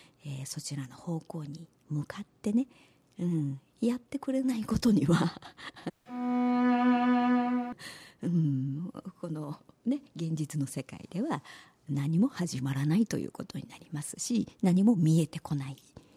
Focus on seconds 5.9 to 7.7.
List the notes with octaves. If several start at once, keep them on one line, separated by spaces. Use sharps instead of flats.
B3